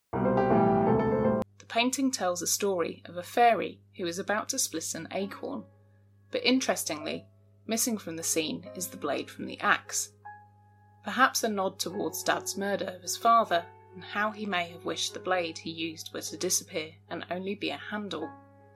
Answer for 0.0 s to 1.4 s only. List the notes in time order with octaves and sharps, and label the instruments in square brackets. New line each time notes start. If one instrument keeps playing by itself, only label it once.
[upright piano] C2 B2 G3
C5
G4
B1 A2 E3 G3
E1 D2 C3 A4
A4
C5
A2 G3 C5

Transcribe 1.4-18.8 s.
the painting tells a story of a fairy who is about to split an acorn. But interestingly, missing from the scene is the blade from the axe. Perhaps a nod towards Dadd's murder of his father and how he may have wished the blade he used were to disappear and only be a handle.